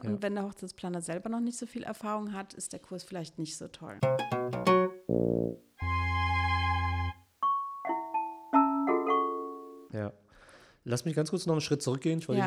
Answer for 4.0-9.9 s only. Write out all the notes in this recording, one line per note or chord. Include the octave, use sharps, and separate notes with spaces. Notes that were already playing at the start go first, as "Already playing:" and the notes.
C3
G#5
B2
B1
F#3
A#1
F2 G#5 C6
C#6
E4 E5 F#5
A5
C#4 E5 A5 A#5 E6
F4 F#4 G#4 A4 D#5 F#5
A4 F#5 C#6